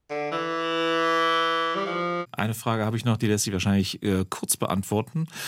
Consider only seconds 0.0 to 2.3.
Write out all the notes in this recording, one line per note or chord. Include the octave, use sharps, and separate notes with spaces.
D3
E3
G3
F3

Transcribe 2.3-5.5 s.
Eine Frage habe ich noch, die lässt sich wahrscheinlich äh, kurz beantworten.